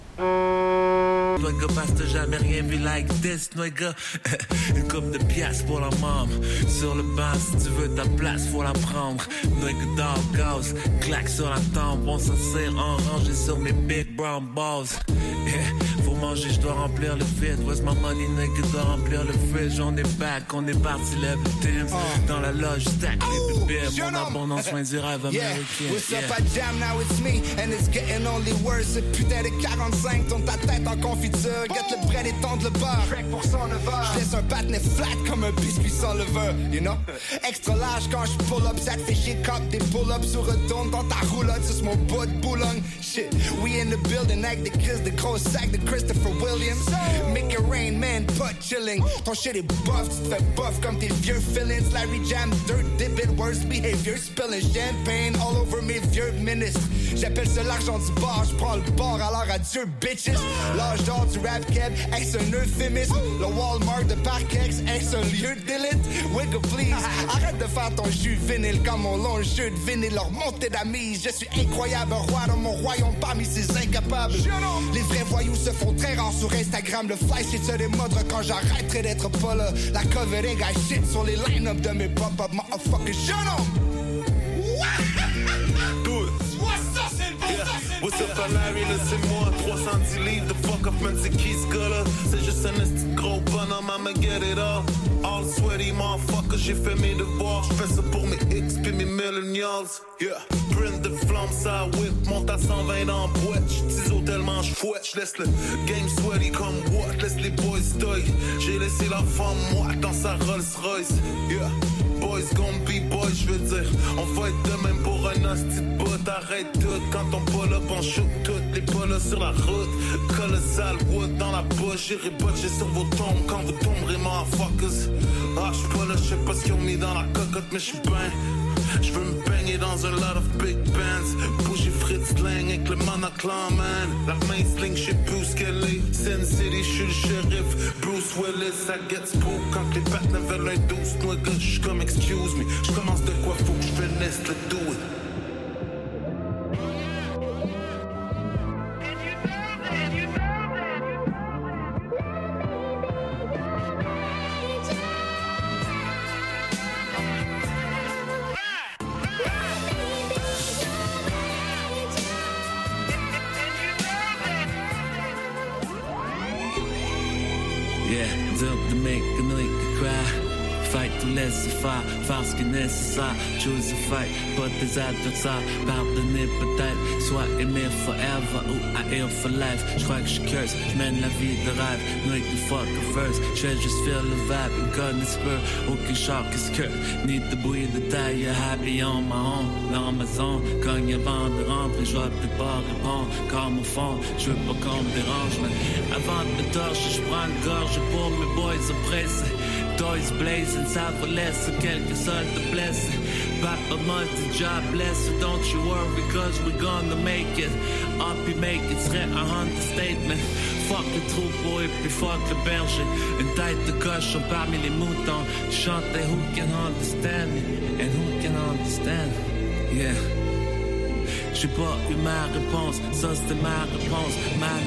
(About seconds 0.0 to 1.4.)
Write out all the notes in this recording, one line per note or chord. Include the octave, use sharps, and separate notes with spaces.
F#3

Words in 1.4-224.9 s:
Nigga, que jamais rien vu like this, nigga. Une coupe de pièces pour la mom. Sur le banc, si tu veux ta place, faut la prendre. Nigga, dog gaz, claque sur la tempe. On s'assire en rangé sur mes big brown balls. manger, je dois remplir le vide. Where's my money, nigga, dois remplir le fridge. On est back, on est parti, level teams. Dans la loge, stack les bébés. Mon abondance, soin du rêve américain. what's up, I jam, now it's me, and it's getting only worse. Ce putain de 45 tourne ta tête en confiture. Get le bread et tendre le beurre. Crack pour 109 Je laisse un patinet flat comme un biscuit sans levure, you know? Extra large quand je pull up, ça te fait chier cop des pull-ups sur retourne dans ta roulotte, sur mon bout de boulogne. Shit, we in the building, avec des crises de gros sacs de Christopher Williams. Make it rain, man, pas chilling. Ton shit est buff, tu fais buff comme tes vieux feelings. Larry Jam, dirt, dip it, worst behavior. Spilling champagne all over mes vieux ministres. J'appelle ça l'argent du bar, je prends le bord, alors adieu, bitches. L'âge d'or du rap keb, est-ce un euphémisme? Le Walmart de Parkex, est-ce un lieu d'élite? Wiggle please, arrête de faire ton jus vinyle comme mon long jeu de vinyle, leur montée d'amis. Je suis incroyable, roi dans mon royaume parmi ces incapables. Les vrais voyous se font sur Instagram. Le fly, ça des modes quand j'arrêterai d'être pas. La covering, I shit sur les line-up de mes pop-up, motherfucker, shut up! Yeah. What's up, Larry, là c'est moi 310 livres de fuck up, man, c'est qui ce gars-là? C'est juste un esti gros bonhomme, I'ma get it all All sweaty, motherfucker, j'ai fait mes devoirs J'fais ça pour mes X pis mes millennials. Yeah. Print de flamme, ça whip, monte à 120 dans boîte. J't'iso tellement j'fouette, j'laisse le game sweaty comme what? Laisse les boys toy. J'ai laissé la femme moi dans sa Rolls Royce Yeah. Boys gon' be boys, je veux dire. On va être de même pour un hostie de Arrête tout, quand on up, on shoot toutes les polas sur la route. Colossal wood dans la bouche. J'irai botcher sur vos tombes quand vous tomberez motherfuckers. Ah j'suis pas là, j'sais pas ce qu'ils ont mis dans la cocotte Mais j'suis ben J'veux me baigner dans un lot of big bands. Bougie Fritz Lang avec le monoclan man. La main sling, j'sais plus ce qu'elle est. Sin City, j'suis le shérif. Bruce Willis, ça gets spook Quand les pattes veulent un douce. Nigga, j'suis comme excuse me J'commence de quoi faut que j'finisse le do it Laisser faire, faire ce qui est nécessaire. Choose a fight, pas tes adversaires. Pardonner peut-être, soit aimer forever ou haïr for life. J'crois que j'curse, j'mène la vie de rêve. Nuit the fuck first, j'fais juste feel le vibe. Une is spur, aucun char qui skirt. Ni de bruit de taille, happy on my own. Dans ma zone, cogne avant de rentrer, j'vois plus pas répondre. Comme au fond, j'veux pas qu'on me dérange, mais avant de me torcher, j'prends une gorge pour mes boys oppressés. Toys blazing, ça va laisser quelques soldats blessing. Papa m'a dit job blessed, so don't you worry, cause we gonna make it. Up et make it serait un understatement. Fuck le troupeau et puis fuck le berger. Une tête de cochon parmi les moutons. Chantais who can understand me, and who can understand. Yeah. J'ai pas eu ma réponse, ça c'était ma réponse. Mal